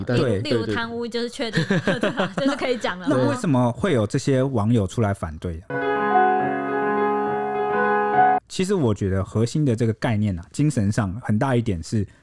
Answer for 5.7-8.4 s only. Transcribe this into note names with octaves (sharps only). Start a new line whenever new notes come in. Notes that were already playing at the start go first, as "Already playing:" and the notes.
Already playing: C#3 B4
G#4
G#3
F#4
C#3
G#4
G#3
G#4
C#3
G#4
G#3 B4
G#4
C#3 F#5